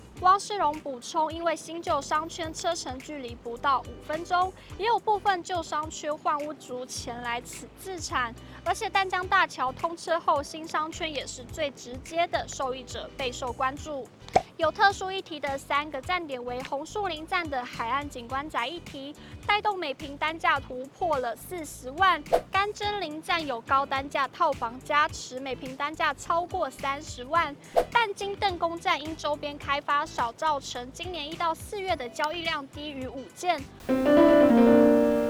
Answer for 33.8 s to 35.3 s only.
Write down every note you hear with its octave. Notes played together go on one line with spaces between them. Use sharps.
C4
D4
E4
D4
C4
A#3
C4
D4